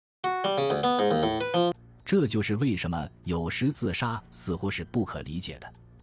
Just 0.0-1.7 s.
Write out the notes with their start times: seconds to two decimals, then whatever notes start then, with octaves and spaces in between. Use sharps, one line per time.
0.24 F#4
0.44 G3
0.58 C#3
0.70 D2
0.83 B3
0.99 G#2
1.11 D#2
1.23 A2
1.41 B4
1.54 F3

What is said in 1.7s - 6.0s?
这就是为什么有时自杀似乎是不可理解的。”